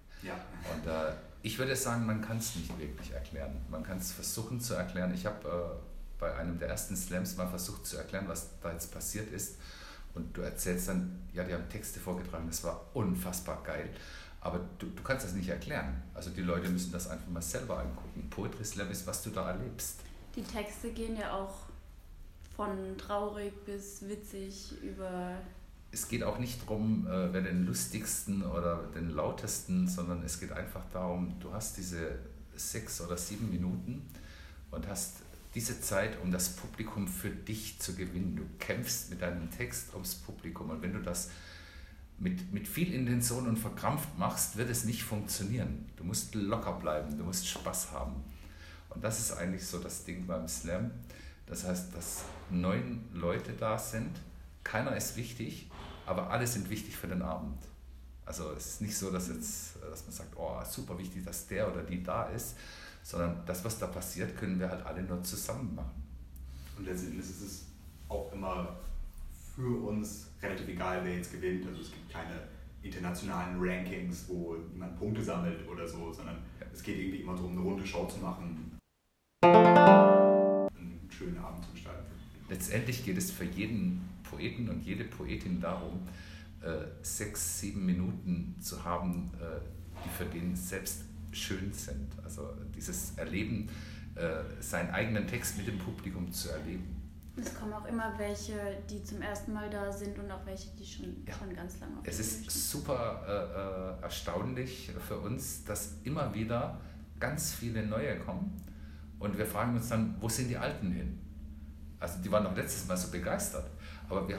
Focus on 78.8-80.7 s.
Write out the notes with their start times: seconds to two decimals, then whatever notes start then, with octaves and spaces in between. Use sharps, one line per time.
79.43 F3
79.54 A3
79.65 F4
79.76 D4
79.87 G3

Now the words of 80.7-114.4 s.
einen schönen Abend zu gestalten. Letztendlich geht es für jeden Poeten und jede Poetin darum, äh, sechs, sieben Minuten zu haben, äh, die für den selbst schön sind. Also dieses Erleben, äh, seinen eigenen Text mit dem Publikum zu erleben. Es kommen auch immer welche, die zum ersten Mal da sind und auch welche, die schon, ja. schon ganz lange auf Es ist super äh, erstaunlich für uns, dass immer wieder ganz viele neue kommen und wir fragen uns dann, wo sind die Alten hin? Also die waren auch letztes Mal so begeistert, aber wir